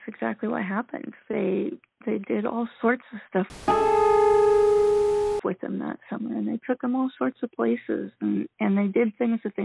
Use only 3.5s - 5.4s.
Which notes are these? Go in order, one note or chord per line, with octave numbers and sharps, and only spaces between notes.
G#4 A4